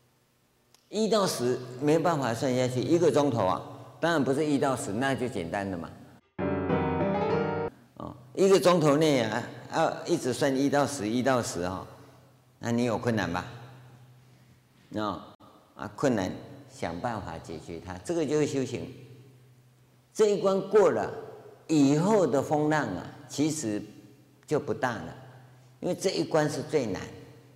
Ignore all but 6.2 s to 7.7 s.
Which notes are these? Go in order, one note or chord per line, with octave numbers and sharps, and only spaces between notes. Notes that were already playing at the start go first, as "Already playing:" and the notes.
F#2 D3 G3
F2 C3 D#3 F#3 B4
G2 E3 G3
G#4
A4
G2 D#3 F#3 A#4